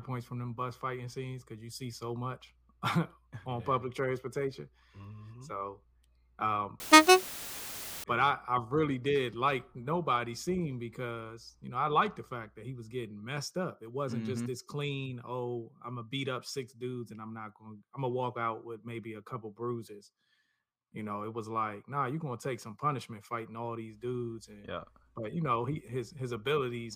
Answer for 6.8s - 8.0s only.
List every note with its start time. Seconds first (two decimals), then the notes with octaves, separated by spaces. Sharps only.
6.93 D#4
7.09 F#4